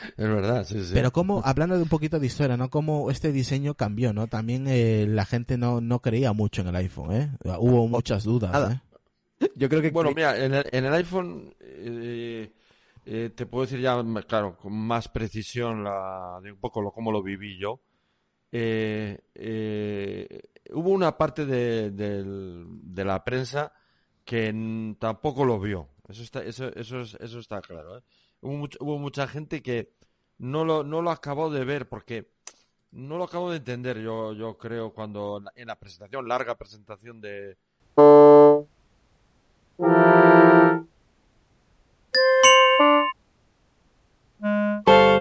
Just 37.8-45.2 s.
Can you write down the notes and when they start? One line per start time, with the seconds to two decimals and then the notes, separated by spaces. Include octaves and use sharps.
37.97 D3
39.82 E3 F3 E4 G4 A4 A#4
42.15 C5 A6
42.43 C6 C#7 F7
42.80 D4
44.42 G#3
44.87 G1 G3 A4 C5 F5 C#6